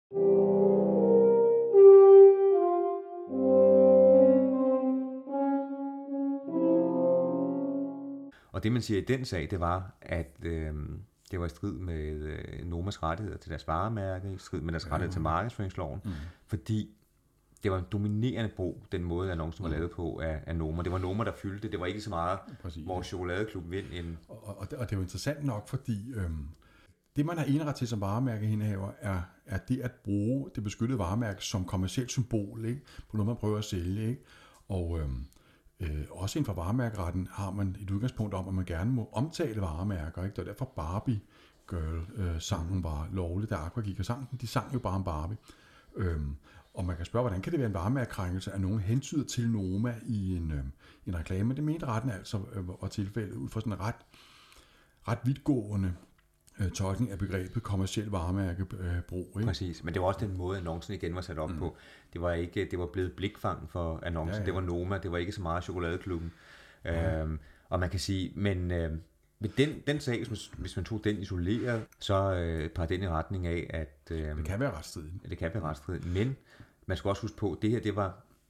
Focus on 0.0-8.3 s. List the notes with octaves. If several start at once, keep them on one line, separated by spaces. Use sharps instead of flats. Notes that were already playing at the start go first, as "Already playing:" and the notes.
E2 C3 E3 G3 G4
G#4
A#4
G4
F4
G2 G3 C4
C#4
C4
C#4
C#4
C3 F3 C4 E4
C4
C#4